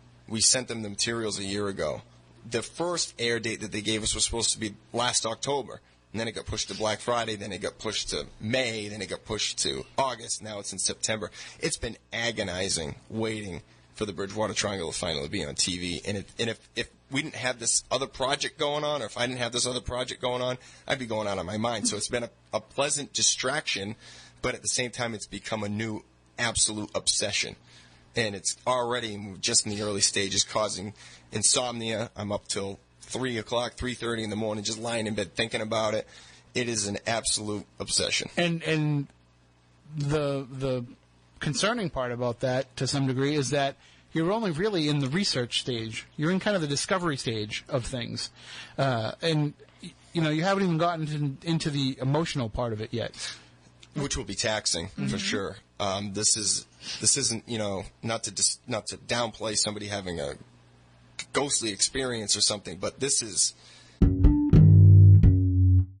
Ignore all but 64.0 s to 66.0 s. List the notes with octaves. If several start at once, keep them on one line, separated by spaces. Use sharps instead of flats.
F#2
D4
G2 D#3
F#2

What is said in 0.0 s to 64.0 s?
We sent them the materials a year ago. The first air date that they gave us was supposed to be last October. And then it got pushed to Black Friday, then it got pushed to May, then it got pushed to August, now it's in September. It's been agonizing waiting for the Bridgewater Triangle to finally be on TV. And, it, and if, if we didn't have this other project going on, or if I didn't have this other project going on, I'd be going out of my mind. So it's been a, a pleasant distraction, but at the same time, it's become a new absolute obsession. And it's already just in the early stages causing insomnia. I'm up till three o'clock, three thirty in the morning, just lying in bed thinking about it. It is an absolute obsession. And and the the concerning part about that to some degree is that you're only really in the research stage. You're in kind of the discovery stage of things, uh, and you know you haven't even gotten to, into the emotional part of it yet. which will be taxing for sure. Um, this is this isn't you know not to dis- not to downplay somebody having a ghostly experience or something, but this is